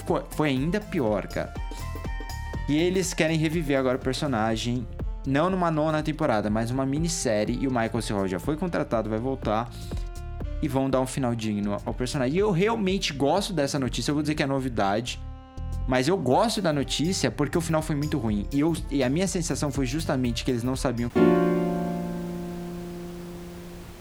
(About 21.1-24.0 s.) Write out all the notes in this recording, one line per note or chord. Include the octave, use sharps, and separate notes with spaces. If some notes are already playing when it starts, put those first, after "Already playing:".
F3 A#3 C#4 D4 F4 F#4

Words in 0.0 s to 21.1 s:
ficou, foi ainda pior, cara. E eles querem reviver agora o personagem, não numa nona temporada, mas uma minissérie. E o Michael C. Hall já foi contratado, vai voltar. E vão dar um final digno ao personagem. E eu realmente gosto dessa notícia. Eu vou dizer que é novidade. Mas eu gosto da notícia porque o final foi muito ruim. E, eu, e a minha sensação foi justamente que eles não sabiam